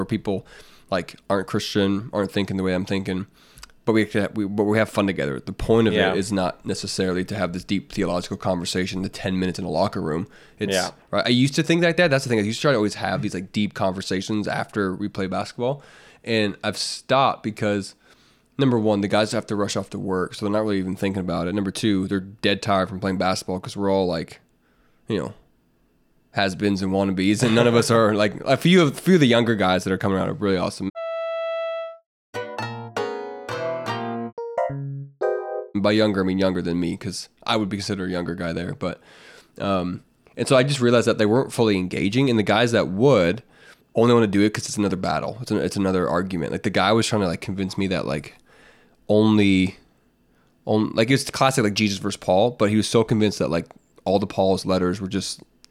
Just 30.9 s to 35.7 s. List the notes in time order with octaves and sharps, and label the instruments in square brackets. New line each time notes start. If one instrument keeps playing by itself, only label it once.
[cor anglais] E5
[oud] D4 F#4 B4
[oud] A#2 [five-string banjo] A#4 A5
[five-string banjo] B3 C#4 [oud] G#4 A#4
[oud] B2 E3 [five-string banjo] D4 C5
[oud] A#2 F3 A#3 [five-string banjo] A3 G4 A#5
[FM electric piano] A#4
C5 D5 E5 F5 A#5 B5
C#3
F#4 G#4 B4 C5 D#5 G5